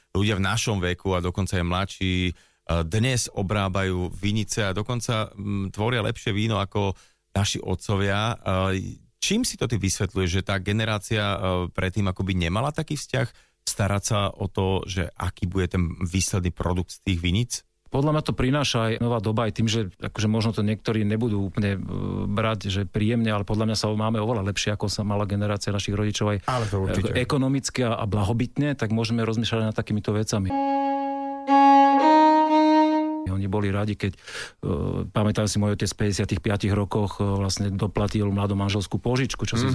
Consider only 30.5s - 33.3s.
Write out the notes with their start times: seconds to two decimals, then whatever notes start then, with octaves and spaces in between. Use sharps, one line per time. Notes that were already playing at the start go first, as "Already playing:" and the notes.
Already playing: C#4
31.47 C#4
31.99 D#4
32.49 D#4